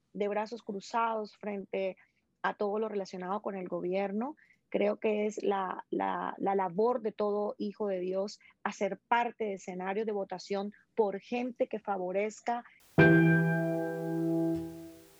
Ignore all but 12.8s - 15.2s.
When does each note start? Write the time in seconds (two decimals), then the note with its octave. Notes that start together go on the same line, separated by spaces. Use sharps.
12.98 E3 G4 G6 D7